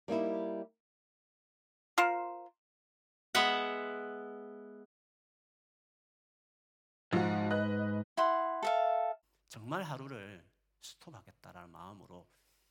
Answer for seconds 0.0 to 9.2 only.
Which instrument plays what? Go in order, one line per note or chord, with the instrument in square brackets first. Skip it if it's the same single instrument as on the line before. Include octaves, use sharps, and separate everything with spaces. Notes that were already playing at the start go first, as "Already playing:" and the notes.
[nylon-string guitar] G3 A#3 D#4 E4
[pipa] F4 A#4 C5
[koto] G#3 B3 B4 E5 F#5
[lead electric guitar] G#2 [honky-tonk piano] F3 F#4
[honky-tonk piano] B4 D#5 F#6
[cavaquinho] E4 F#5 C6
A4 E5 F5